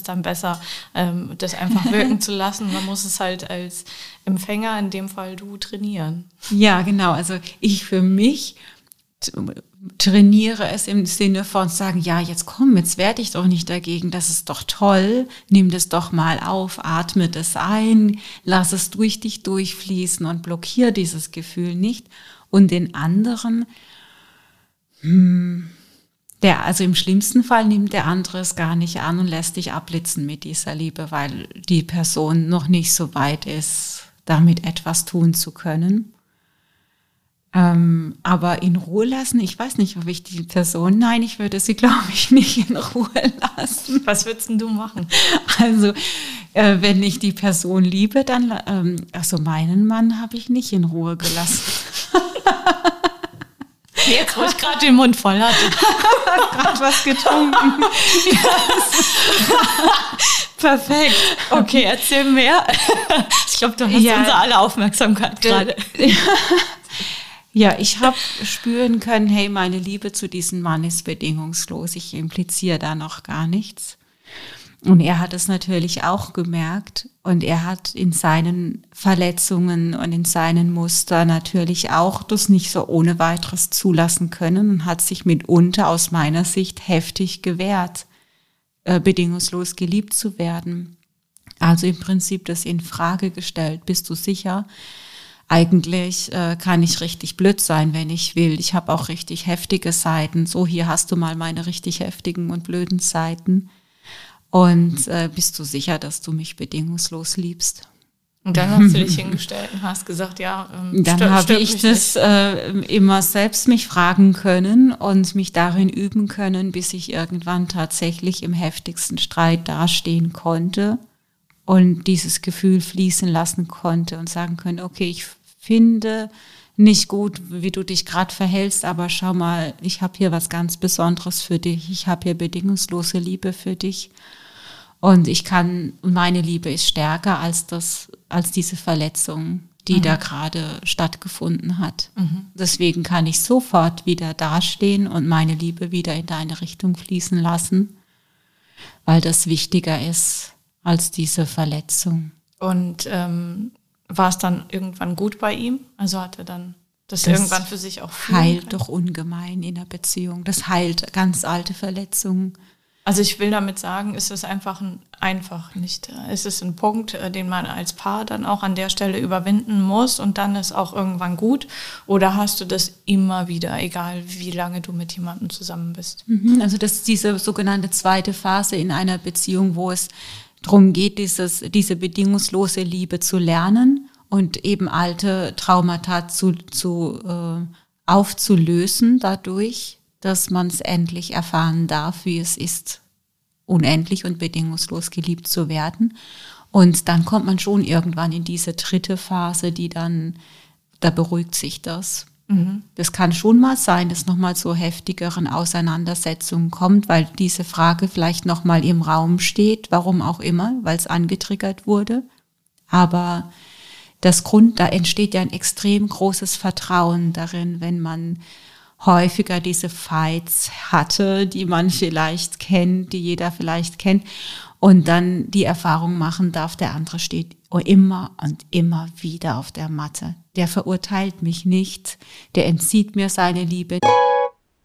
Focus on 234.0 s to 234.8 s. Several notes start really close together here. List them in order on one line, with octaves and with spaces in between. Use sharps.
G#5 C#5 B4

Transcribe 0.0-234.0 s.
dann besser, ähm, das einfach wirken zu lassen? Man muss es halt als Empfänger, in dem Fall du, trainieren. Ja, genau. Also ich für mich trainiere es im Sinne von sagen, ja, jetzt komm, jetzt werde ich doch nicht dagegen, das ist doch toll, nimm das doch mal auf, atme das ein, lass es durch dich durchfließen und blockiere dieses Gefühl nicht. Und den anderen, hm, der, also im schlimmsten Fall nimmt der andere es gar nicht an und lässt dich abblitzen mit dieser Liebe, weil die Person noch nicht so weit ist, damit etwas tun zu können. Ähm, aber in Ruhe lassen, ich weiß nicht, ob ich die Person, nein, ich würde sie, glaube ich, nicht in Ruhe lassen. Was würdest du machen? Also, äh, wenn ich die Person liebe, dann, ähm, also meinen Mann habe ich nicht in Ruhe gelassen. Jetzt, wo ich gerade den Mund voll hatte. gerade was getrunken. Perfekt. Okay, erzähl mehr. Ich glaube, du hast ja. unsere alle Aufmerksamkeit gerade. Ja, ich habe spüren können, hey, meine Liebe zu diesem Mann ist bedingungslos. Ich impliziere da noch gar nichts. Und er hat es natürlich auch gemerkt und er hat in seinen Verletzungen und in seinen Muster natürlich auch das nicht so ohne weiteres zulassen können und hat sich mitunter aus meiner Sicht heftig gewehrt, äh, bedingungslos geliebt zu werden. Also im Prinzip das in Frage gestellt. Bist du sicher? Eigentlich äh, kann ich richtig blöd sein, wenn ich will. Ich habe auch richtig heftige Seiten. So, hier hast du mal meine richtig heftigen und blöden Seiten. Und äh, bist du sicher, dass du mich bedingungslos liebst? Und dann hast du dich hingestellt und hast gesagt, ja. Ähm, dann habe ich das äh, immer selbst mich fragen können und mich darin üben können, bis ich irgendwann tatsächlich im heftigsten Streit dastehen konnte und dieses Gefühl fließen lassen konnte und sagen können, okay, ich finde nicht gut, wie du dich gerade verhältst, aber schau mal, ich habe hier was ganz Besonderes für dich. Ich habe hier bedingungslose Liebe für dich. Und ich kann, meine Liebe ist stärker als das, als diese Verletzung, die mhm. da gerade stattgefunden hat. Mhm. Deswegen kann ich sofort wieder dastehen und meine Liebe wieder in deine Richtung fließen lassen, weil das wichtiger ist als diese Verletzung. Und ähm, war es dann irgendwann gut bei ihm? Also hat er dann das, das irgendwann für sich auch heilt doch ungemein in der Beziehung. Das heilt ganz alte Verletzungen. Also ich will damit sagen, ist es einfach ein, einfach nicht. Ist es ein Punkt, äh, den man als Paar dann auch an der Stelle überwinden muss und dann ist auch irgendwann gut? Oder hast du das immer wieder, egal wie lange du mit jemandem zusammen bist? Mhm, also das ist diese sogenannte zweite Phase in einer Beziehung, wo es darum geht, dieses, diese bedingungslose Liebe zu lernen und eben alte Traumata zu, zu äh, aufzulösen dadurch, dass man es endlich erfahren darf, wie es ist, unendlich und bedingungslos geliebt zu werden. Und dann kommt man schon irgendwann in diese dritte Phase, die dann, da beruhigt sich das. Mhm. Das kann schon mal sein, dass nochmal zu heftigeren Auseinandersetzungen kommt, weil diese Frage vielleicht nochmal im Raum steht, warum auch immer, weil es angetriggert wurde. Aber das Grund, da entsteht ja ein extrem großes Vertrauen darin, wenn man häufiger diese Fights hatte, die man vielleicht kennt, die jeder vielleicht kennt und dann die Erfahrung machen darf, der andere steht immer und immer wieder auf der Matte. Der verurteilt mich nicht, der entzieht mir seine Liebe